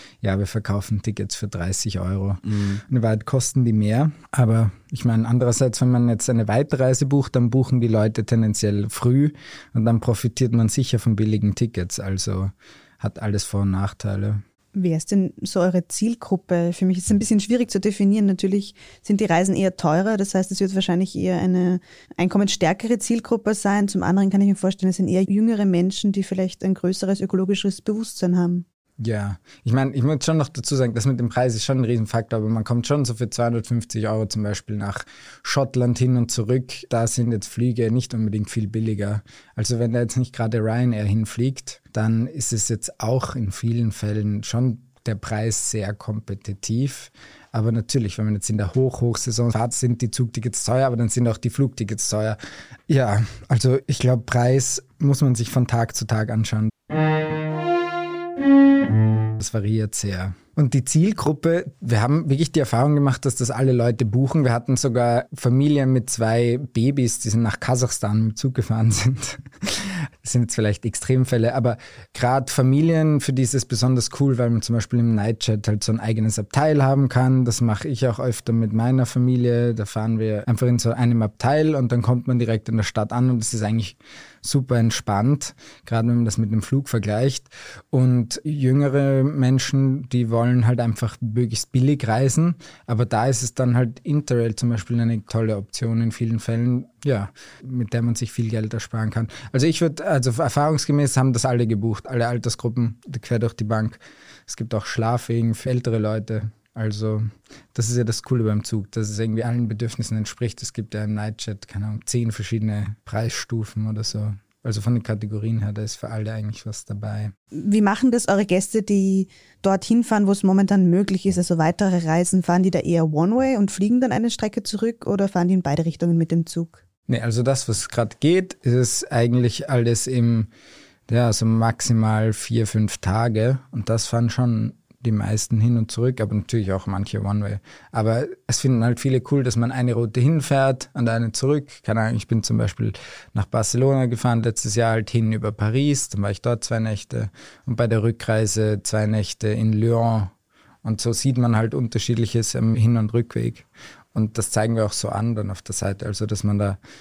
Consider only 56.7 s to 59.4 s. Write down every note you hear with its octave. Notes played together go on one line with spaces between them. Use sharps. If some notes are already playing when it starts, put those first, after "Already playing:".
D#3
F4
C#4
A2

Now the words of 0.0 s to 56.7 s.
ja, wir verkaufen Tickets für 30 Euro. Mhm. In Wahrheit kosten die mehr, aber ich meine, andererseits, wenn man jetzt eine Weiterreise bucht, dann buchen die Leute tendenziell früh und dann profitiert man sicher von billigen Tickets, also hat alles Vor- und Nachteile. Wer ist denn so eure Zielgruppe? Für mich ist es ein bisschen schwierig zu definieren. Natürlich sind die Reisen eher teurer, das heißt, es wird wahrscheinlich eher eine einkommensstärkere Zielgruppe sein. Zum anderen kann ich mir vorstellen, es sind eher jüngere Menschen, die vielleicht ein größeres ökologisches Bewusstsein haben. Ja, ich meine, ich muss schon noch dazu sagen, das mit dem Preis ist schon ein Riesenfaktor, aber man kommt schon so für 250 Euro zum Beispiel nach Schottland hin und zurück. Da sind jetzt Flüge nicht unbedingt viel billiger. Also wenn da jetzt nicht gerade Ryanair hinfliegt, dann ist es jetzt auch in vielen Fällen schon der Preis sehr kompetitiv. Aber natürlich, wenn man jetzt in der Hoch-Hochsaison fährt, sind die Zugtickets teuer, aber dann sind auch die Flugtickets teuer. Ja, also ich glaube, Preis muss man sich von Tag zu Tag anschauen.